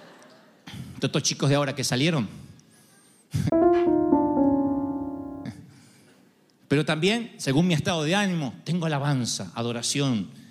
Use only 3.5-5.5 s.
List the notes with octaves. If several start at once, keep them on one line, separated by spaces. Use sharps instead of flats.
E4
F4
D#4
D4
C#4